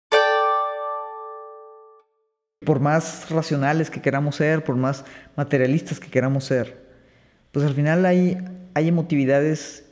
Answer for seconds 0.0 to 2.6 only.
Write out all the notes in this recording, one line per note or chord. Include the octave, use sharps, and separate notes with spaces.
A4 D5 G5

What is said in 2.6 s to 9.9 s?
por más racionales que queramos ser, por más materialistas que queramos ser, pues al final hay, hay emotividades